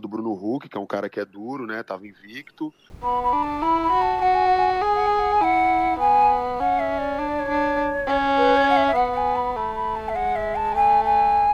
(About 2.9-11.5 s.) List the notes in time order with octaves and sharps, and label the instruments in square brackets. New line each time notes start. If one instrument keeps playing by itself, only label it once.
[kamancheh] B3 [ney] B5
[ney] B5
[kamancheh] D4
[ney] A5
[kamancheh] E4 [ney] B5
[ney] B5
[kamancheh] F#4
[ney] A5
[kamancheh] F#4 [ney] F#5
[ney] G#5
F#5
G#5
F#5
[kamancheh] G#4 [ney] G#5
[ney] F#5
G#5
F#5
G#5
[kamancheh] E4 [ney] F#5
[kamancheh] B3 [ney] G#5
[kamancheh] C#4 [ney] F#5
[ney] E5
D5
[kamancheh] D4 [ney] C#5
[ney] D5
C#5
[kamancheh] D4
C#4
[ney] B4
C#5
F#5
E5
E5
[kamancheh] B3 [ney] F#5
[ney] F#5
G#5
B5
[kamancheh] A3 [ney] B5
[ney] B5
A5
E5
[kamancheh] G#3 [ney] F#5
[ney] E5
A5
[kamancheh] A3 [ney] G#5
[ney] G#5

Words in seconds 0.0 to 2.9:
do Bruno Huck, que é um cara que é duro, né? Tava invicto.